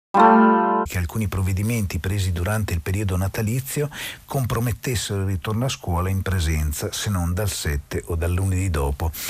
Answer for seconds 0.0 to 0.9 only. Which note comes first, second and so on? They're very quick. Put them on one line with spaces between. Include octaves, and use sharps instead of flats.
G3 F4 A3